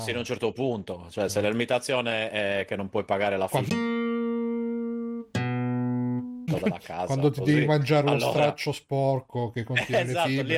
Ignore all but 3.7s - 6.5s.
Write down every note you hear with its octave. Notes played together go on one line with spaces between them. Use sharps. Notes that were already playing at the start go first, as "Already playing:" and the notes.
A#3
B2